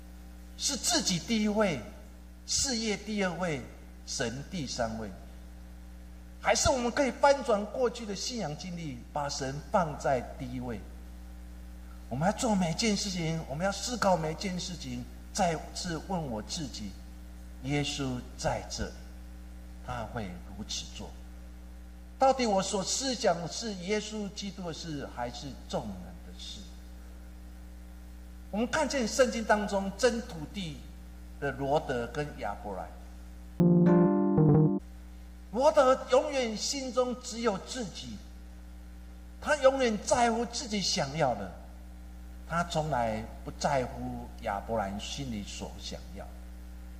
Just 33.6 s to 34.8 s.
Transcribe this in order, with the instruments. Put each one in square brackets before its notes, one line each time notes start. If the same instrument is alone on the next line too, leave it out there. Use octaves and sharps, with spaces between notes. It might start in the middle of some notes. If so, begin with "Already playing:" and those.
Already playing: [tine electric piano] D#3 A#3 D4 G4 [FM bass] F3
[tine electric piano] G3 D4 F4
[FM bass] D#3
D3
D#3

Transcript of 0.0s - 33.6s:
是自己第一位，事业第二位，神第三位，还是我们可以翻转过去的信仰经历，把神放在第一位？我们要做每件事情，我们要思考每件事情，再次问我自己：耶稣在这里，他会如此做？到底我所思想的是耶稣基督的事，还是众人的事？我们看见圣经当中争土地的罗德跟亚伯来，